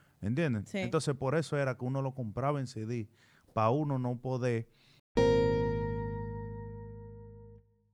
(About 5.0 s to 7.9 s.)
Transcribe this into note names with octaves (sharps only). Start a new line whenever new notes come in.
G#1 A#2 C4 A#4